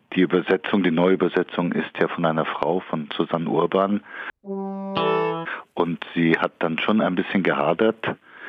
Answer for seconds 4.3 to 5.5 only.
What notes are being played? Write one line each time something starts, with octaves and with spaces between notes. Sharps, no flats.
G3
E3 A4